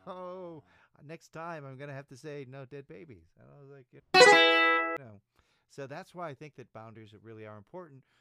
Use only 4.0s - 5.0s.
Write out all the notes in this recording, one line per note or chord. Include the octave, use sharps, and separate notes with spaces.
F#4
B4
G#4
E4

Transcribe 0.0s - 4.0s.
"Oh, next time I'm gonna have to say no dead babies." And I was like, you